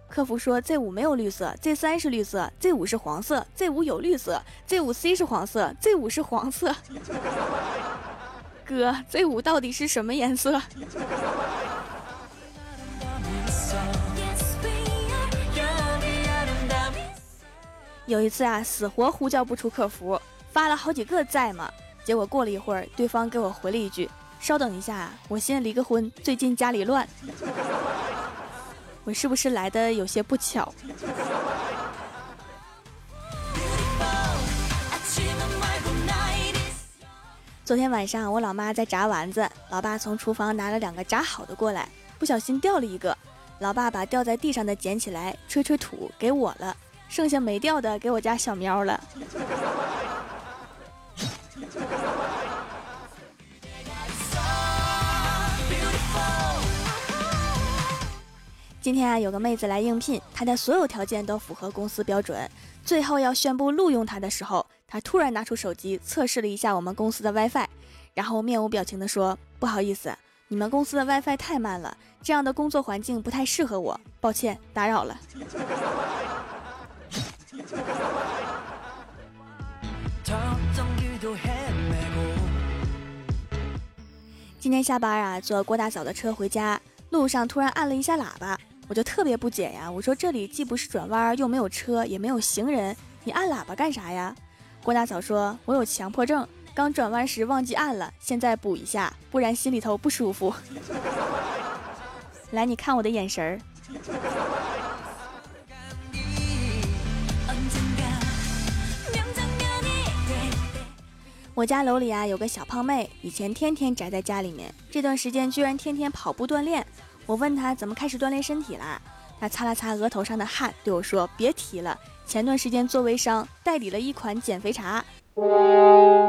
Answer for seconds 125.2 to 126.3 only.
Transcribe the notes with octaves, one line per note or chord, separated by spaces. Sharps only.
G#3 G4 G#4